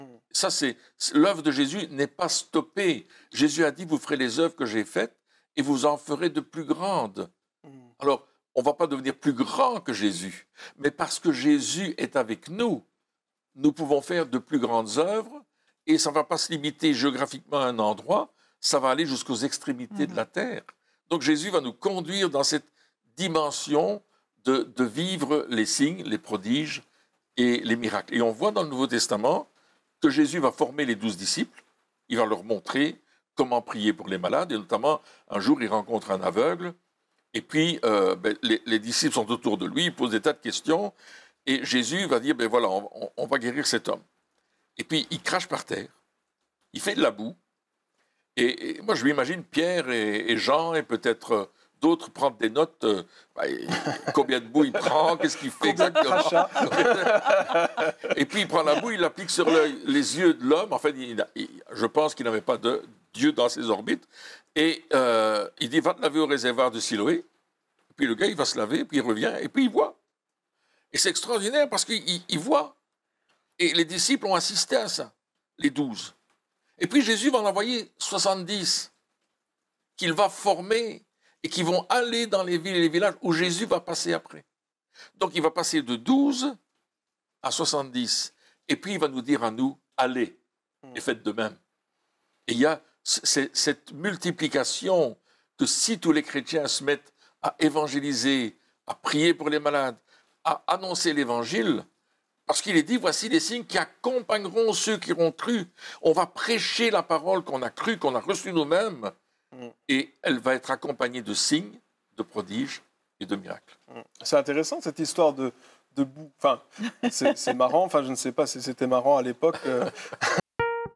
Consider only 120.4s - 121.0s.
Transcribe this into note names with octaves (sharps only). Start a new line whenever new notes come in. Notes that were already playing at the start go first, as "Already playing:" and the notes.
A#4